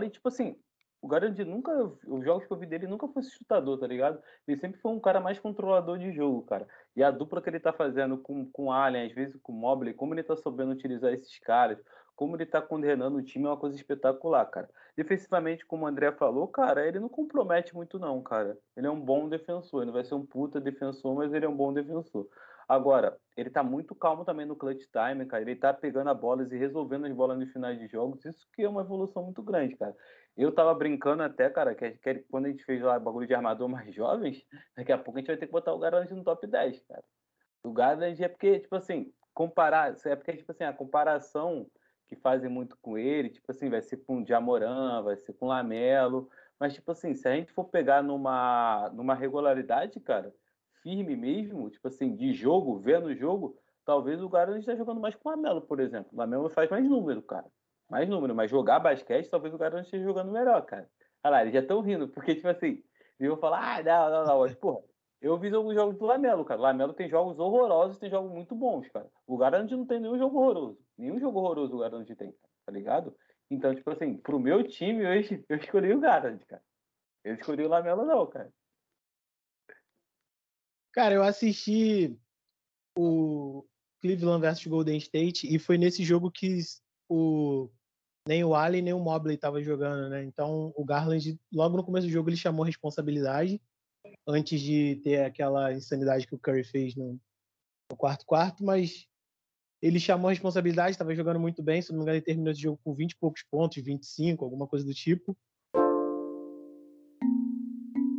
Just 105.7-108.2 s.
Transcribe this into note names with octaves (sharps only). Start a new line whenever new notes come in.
D4 F4 A4 C5
A#3 C4
B3 C#4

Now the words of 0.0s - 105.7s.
E, tipo assim, o Garand nunca. Os jogos que eu vi dele nunca foi chutador, tá ligado? Ele sempre foi um cara mais controlador de jogo, cara. E a dupla que ele tá fazendo com, com o Allen, às vezes com o Mobley, como ele tá sabendo utilizar esses caras, como ele tá condenando o time é uma coisa espetacular, cara. Defensivamente, como o André falou, cara, ele não compromete muito, não, cara. Ele é um bom defensor. Ele não vai ser um puta defensor, mas ele é um bom defensor. Agora, ele tá muito calmo também no clutch time, cara. Ele tá pegando as bolas e resolvendo as bolas nos finais de jogos. Isso que é uma evolução muito grande, cara. Eu tava brincando até, cara, que, que quando a gente fez lá bagulho de armador mais jovens, daqui a pouco a gente vai ter que botar o Garland no top 10, cara. O Garland é porque, tipo assim, comparar, é porque, tipo assim, a comparação que fazem muito com ele, tipo assim, vai ser com o Jamoran, vai ser com o Lamelo, mas tipo assim, se a gente for pegar numa, numa regularidade, cara, firme mesmo, tipo assim, de jogo, vendo o jogo, talvez o Garland esteja jogando mais com o Lamelo, por exemplo. O Lamelo faz mais número, cara. Mais número, mas jogar basquete, talvez o Garland esteja jogando melhor, cara. Olha lá, eles já estão rindo, porque, tipo assim, eles vão falar, ah, não, não, não, mas, porra, eu vi alguns jogos do Lamelo, cara. O Lamelo tem jogos horrorosos, tem jogos muito bons, cara. O Garand não tem nenhum jogo horroroso. Nenhum jogo horroroso o Garand tem, tá ligado? Então, tipo assim, pro meu time hoje, eu escolhi o Garand, cara. Eu escolhi o Lamelo não, cara. Cara, eu assisti o Cleveland versus Golden State e foi nesse jogo que o nem o Allen nem o Mobley estavam jogando, né? Então o Garland logo no começo do jogo ele chamou responsabilidade antes de ter aquela insanidade que o Curry fez no, no quarto quarto, mas ele chamou responsabilidade, estava jogando muito bem, se não me engano ele terminou esse jogo com 20 e poucos pontos, 25, alguma coisa do tipo.